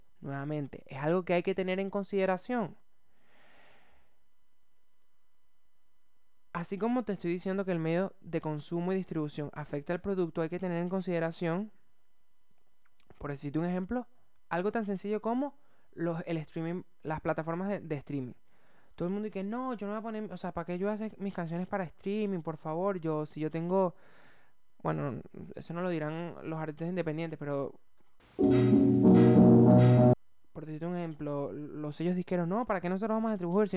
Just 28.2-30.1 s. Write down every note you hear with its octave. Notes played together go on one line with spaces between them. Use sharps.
B2 G#3 C#4 F#4
B2 G#3 C#4 F#4
B2 F#3 A#3 D#4
B2 F#3 A#3 D#4
B2 F#3 B3
B2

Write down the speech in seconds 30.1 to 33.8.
por decirte un ejemplo, los sellos disqueros, no, ¿para qué nosotros vamos a distribuir si